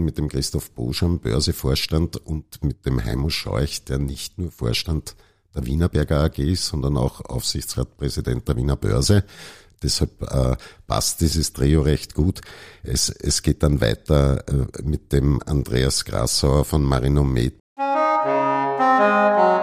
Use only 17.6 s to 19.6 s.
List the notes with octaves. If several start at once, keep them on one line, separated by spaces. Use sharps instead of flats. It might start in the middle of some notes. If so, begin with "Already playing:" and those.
C#4
D#4
C#3
C4
G#3
F#3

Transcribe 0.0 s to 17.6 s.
mit dem Christoph Boscham, Börsevorstand und mit dem Heimo Scheuch, der nicht nur Vorstand der Wienerberger AG ist, sondern auch Aufsichtsratpräsident der Wiener Börse. Deshalb äh, passt dieses Trio recht gut. Es, es geht dann weiter äh, mit dem Andreas Grassauer von Marinomed,